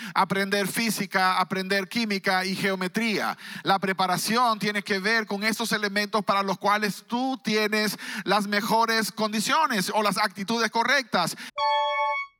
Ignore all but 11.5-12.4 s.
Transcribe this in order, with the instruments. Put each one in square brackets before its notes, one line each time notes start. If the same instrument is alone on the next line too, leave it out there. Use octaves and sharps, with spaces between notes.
[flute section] D5 A5 [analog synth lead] C#6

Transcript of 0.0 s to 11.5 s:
aprender física, aprender química y geometría. La preparación tiene que ver con estos elementos para los cuales tú tienes las mejores condiciones o las actitudes correctas.